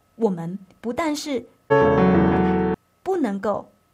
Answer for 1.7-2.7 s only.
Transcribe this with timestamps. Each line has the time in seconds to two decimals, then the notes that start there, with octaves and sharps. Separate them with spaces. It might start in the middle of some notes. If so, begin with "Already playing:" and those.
Already playing: C#3 A4 C#5
1.81 E1
1.98 F#3
2.14 E2
2.31 F#3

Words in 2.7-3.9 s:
不能够